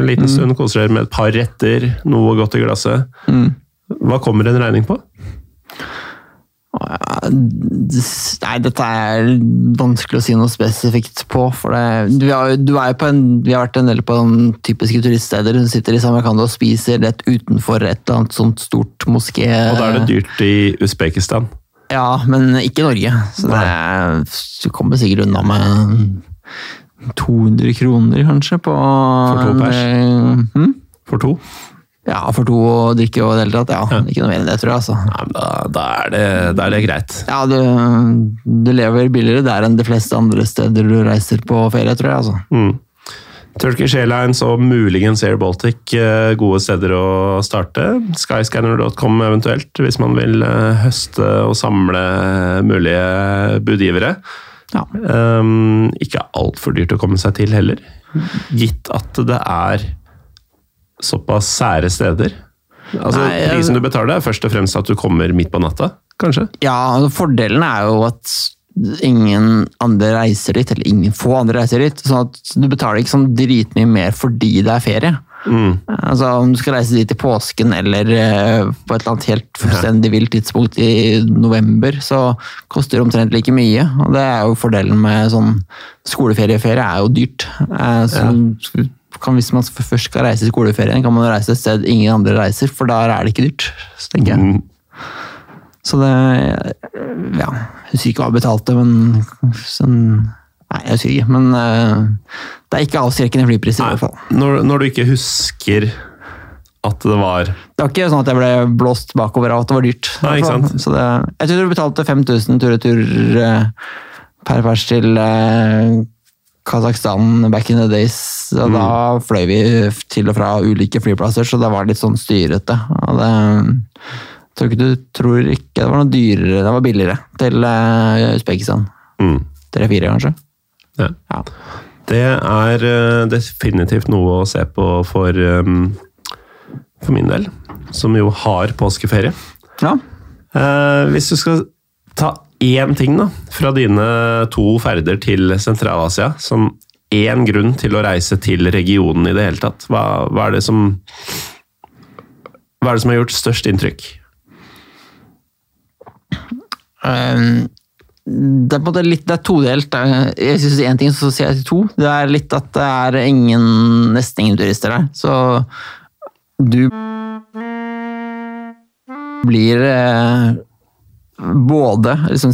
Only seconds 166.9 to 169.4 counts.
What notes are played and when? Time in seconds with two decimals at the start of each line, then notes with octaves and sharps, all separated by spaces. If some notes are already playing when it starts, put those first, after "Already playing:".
Already playing: A3
167.54 A3
167.60 A#3
169.08 C4
169.15 D4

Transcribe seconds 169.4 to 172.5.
blir eh, både liksom